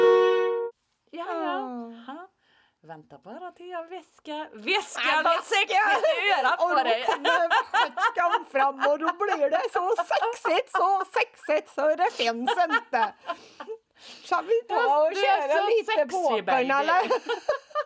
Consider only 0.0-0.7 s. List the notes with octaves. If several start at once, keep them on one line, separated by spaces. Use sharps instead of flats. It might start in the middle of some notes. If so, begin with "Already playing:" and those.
Already playing: F#4 A#4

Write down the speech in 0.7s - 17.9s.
Ja, ja. Ha. Vänta bara till jag väskar, väskar något sexigt i örat Och på då dig. kommer sköterskan fram och då blir det så sexigt, så sexigt så det finns inte. Ska vi ta och köra lite på eller?